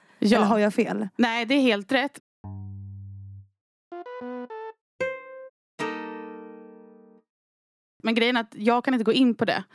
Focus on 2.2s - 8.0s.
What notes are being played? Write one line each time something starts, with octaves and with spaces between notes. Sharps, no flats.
G2
F4
B4
B3
A4
C5
G3 A#3 D#4 A4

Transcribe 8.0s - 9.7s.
Men grejen är att jag kan inte gå in på det.